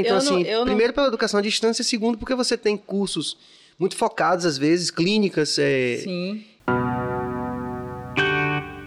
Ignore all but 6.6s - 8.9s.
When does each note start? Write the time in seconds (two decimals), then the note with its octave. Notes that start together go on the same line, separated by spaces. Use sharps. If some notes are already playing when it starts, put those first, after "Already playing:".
6.68 C#2 F#2 B2 B5 F6
8.17 D3 F#4 G4 G6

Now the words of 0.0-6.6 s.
Então, assim, não, primeiro pela educação à distância, segundo porque você tem cursos muito focados, às vezes, clínicas, é, não, sim.